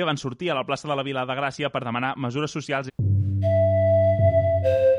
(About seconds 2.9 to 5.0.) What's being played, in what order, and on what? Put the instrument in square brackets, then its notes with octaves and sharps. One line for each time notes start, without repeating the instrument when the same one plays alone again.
[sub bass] G2
[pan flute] E5
[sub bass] F#2
[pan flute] C5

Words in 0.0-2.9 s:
van sortir a la plaça de la Vila de Gràcia per demanar mesures socials